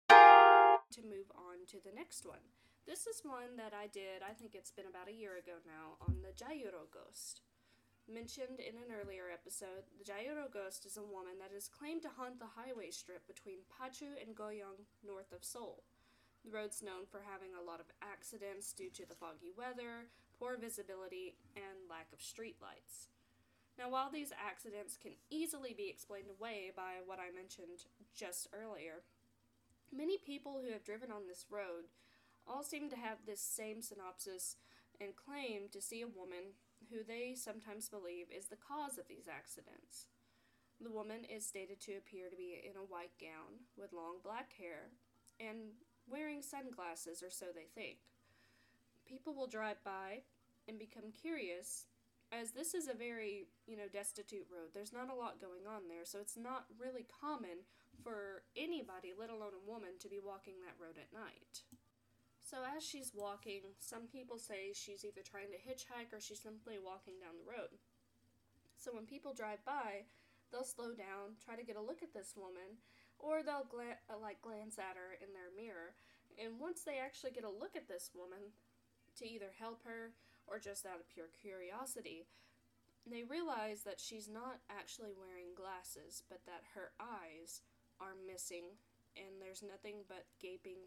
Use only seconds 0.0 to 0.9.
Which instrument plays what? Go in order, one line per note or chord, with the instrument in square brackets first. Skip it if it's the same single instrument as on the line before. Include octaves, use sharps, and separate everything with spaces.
[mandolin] F4 G4 G#4 A#4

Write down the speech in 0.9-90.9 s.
to move on to the next one. This is one that I did, I think it's been about a year ago now, on the Jayuro ghost. Mentioned in an earlier episode, the Jayuro ghost is a woman that is claimed to haunt the highway strip between Paju and Goyang, north of Seoul. The road's known for having a lot of accidents due to the foggy weather, poor visibility, and lack of streetlights. Now, while these accidents can easily be explained away by what I mentioned just earlier, many people who have driven on this road all seem to have this same synopsis and claim to see a woman who they sometimes believe is the cause of these accidents. The woman is stated to appear to be in a white gown with long black hair and wearing sunglasses, or so they think. People will drive by and become curious as this is a very, you know, destitute road. There's not a lot going on there, so it's not really common for anybody, let alone a woman, to be walking that road at night. So as she's walking, some people say she's either trying to hitchhike or she's simply walking down the road. So when people drive by, they'll slow down, try to get a look at this woman, or they'll gla- uh, like glance at her in their mirror. And once they actually get a look at this woman to either help her or just out of pure curiosity, they realize that she's not actually wearing glasses, but that her eyes are missing and there's nothing but gaping